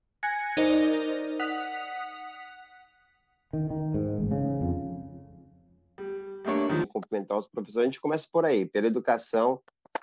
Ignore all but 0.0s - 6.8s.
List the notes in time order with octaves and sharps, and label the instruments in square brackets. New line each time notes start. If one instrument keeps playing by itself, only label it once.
[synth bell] G#5 F#6 G#6 A#6 C#7
D#4 A#4 C5 D5 D#5
F#5 D#6 F#6 B6 F7
[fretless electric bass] D#3
D#3
G#2
A1
C#3
F2
[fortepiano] G3
G3 A3 A#3 D4 C#5
D#3 F3